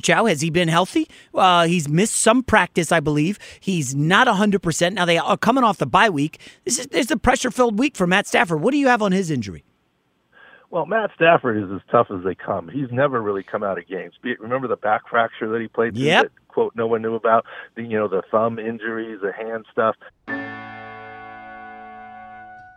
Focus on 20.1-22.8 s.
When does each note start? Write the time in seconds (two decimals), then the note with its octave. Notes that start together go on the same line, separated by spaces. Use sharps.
20.28 A2 C#4 C#5 F#5 A6